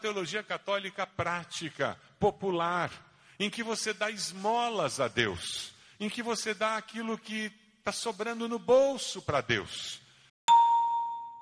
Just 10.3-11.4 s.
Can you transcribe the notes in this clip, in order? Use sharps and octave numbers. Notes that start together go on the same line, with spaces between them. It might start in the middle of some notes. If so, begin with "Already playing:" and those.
A#5